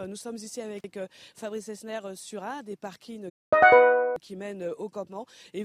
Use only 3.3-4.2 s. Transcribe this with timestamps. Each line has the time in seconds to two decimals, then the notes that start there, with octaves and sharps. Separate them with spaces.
3.53 D#5
3.62 F#5
3.72 B4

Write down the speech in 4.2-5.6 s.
qui mènent au campement. Et